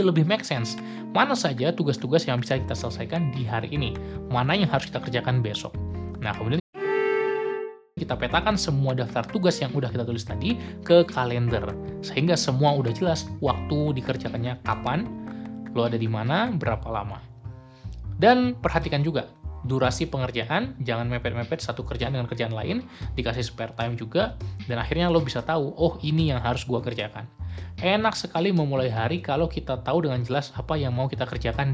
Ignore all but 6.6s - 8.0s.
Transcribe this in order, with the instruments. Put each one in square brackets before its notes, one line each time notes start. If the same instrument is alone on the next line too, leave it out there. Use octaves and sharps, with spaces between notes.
[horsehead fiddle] G4 A4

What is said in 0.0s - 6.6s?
lebih make sense, mana saja tugas-tugas yang bisa kita selesaikan di hari ini, mana yang harus kita kerjakan besok. Nah, kemudian